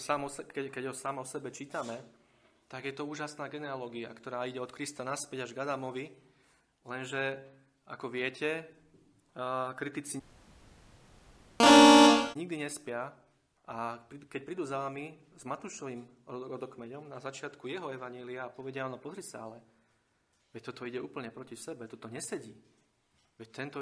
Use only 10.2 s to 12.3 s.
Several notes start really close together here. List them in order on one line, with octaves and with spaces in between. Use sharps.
A#3 D4 C#4